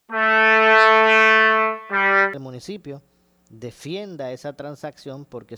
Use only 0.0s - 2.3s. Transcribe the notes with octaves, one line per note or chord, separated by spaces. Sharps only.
A3
G3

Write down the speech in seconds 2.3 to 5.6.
el municipio defienda esa transacción porque